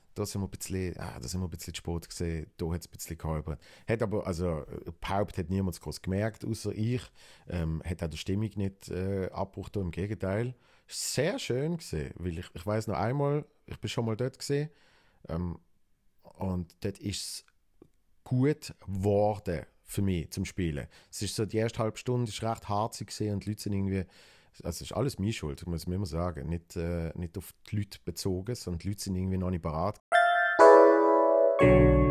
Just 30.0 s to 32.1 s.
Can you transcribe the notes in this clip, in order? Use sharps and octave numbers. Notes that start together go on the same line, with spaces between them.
E5 F5 G6 A6
E4 G#4 B4 C#5 D5 E5
B1 D3 F#3 C#5 C#6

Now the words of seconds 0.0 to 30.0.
da sind wir ein bisschen, ah, da sind wir ein bisschen Sport gesehen, da hat es ein bisschen geholfen. Hat aber, also, überhaupt hat niemand groß gemerkt, außer ich. Ähm, hat auch die Stimmung nicht äh, abgebrochen, im Gegenteil. Sehr schön gesehen, weil ich, ich weiß noch einmal, ich bin schon mal dort gesehen, ähm, und dort ist es gut geworden für mich zum Spielen. Es ist so, die erste halbe Stunde ist recht hart gesehen und die Leute sind irgendwie also ist alles meine Schuld, muss man immer sagen. Nicht, äh, nicht auf die Leute bezogen, sondern die Leute sind irgendwie noch nicht parat